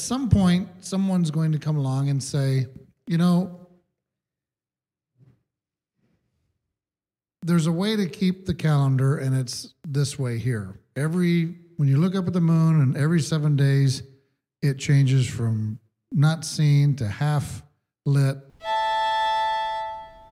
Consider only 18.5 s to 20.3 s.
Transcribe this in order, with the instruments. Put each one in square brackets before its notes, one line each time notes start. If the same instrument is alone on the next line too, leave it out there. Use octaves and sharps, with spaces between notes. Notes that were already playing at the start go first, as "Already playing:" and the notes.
[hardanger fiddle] E5 A5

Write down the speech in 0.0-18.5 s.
some point someone's going to come along and say, you know, there's a way to keep the calendar and it's this way here. Every when you look up at the moon and every 7 days it changes from not seen to half lit